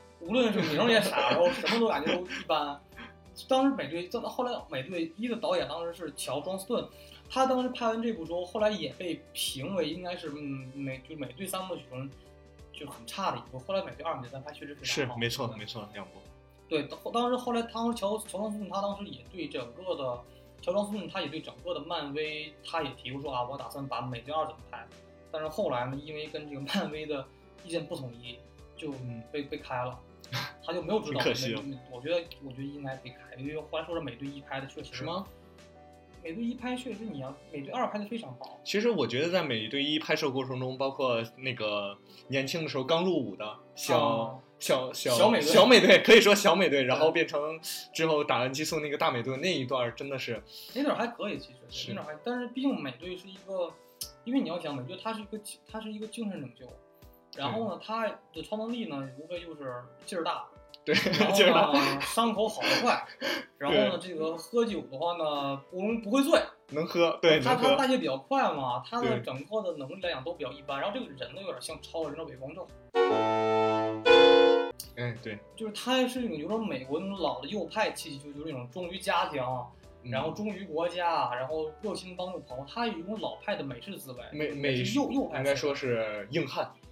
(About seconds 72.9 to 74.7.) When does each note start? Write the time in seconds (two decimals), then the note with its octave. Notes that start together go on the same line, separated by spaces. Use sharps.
72.94 C#4 F#4 A#4
73.10 A2 A4
74.06 C#4 F4 A#4 B4